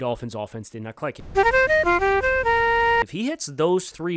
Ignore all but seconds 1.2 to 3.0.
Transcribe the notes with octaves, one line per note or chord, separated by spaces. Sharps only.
G4
A#4
C5
D#5
F4
G4
C5
A#4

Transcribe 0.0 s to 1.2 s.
Dolphins offense did not click.